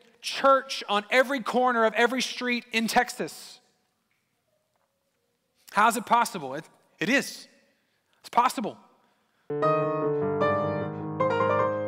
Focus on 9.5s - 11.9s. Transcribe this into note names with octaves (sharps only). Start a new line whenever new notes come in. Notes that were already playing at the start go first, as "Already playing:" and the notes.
Already playing: D3
D#3 D#5 D#6
D#3
D3
G2
G#2 D5 D6
D#3
G#2
D#3
G#2 C5 C6
A#4 A#5
G#2 C5 C6
D5 D6
G#2 C5 C6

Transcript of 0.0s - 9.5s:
church on every corner of every street in Texas. How is it possible? It, it is. It's possible.